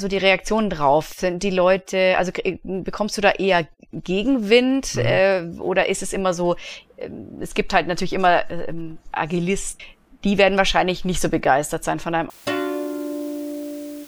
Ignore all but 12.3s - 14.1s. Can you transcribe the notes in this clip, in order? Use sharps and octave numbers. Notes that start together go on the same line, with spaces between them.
D4 F4 F#4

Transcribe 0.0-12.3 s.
so die Reaktionen drauf? Sind die Leute, also bekommst du da eher Gegenwind mhm. äh, oder ist es immer so, äh, es gibt halt natürlich immer äh, Agilisten, die werden wahrscheinlich nicht so begeistert sein von deinem